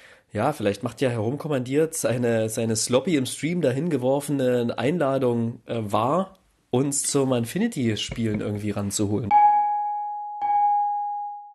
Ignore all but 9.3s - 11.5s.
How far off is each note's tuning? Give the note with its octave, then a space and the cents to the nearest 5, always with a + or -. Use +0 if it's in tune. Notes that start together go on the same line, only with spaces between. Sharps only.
G#5 +0
G#5 -15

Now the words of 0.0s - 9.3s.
ja, vielleicht macht ja herumkommandiert seine, seine sloppy im Stream dahin geworfene Einladung äh, wahr, uns zum Infinity-Spielen irgendwie ranzuholen.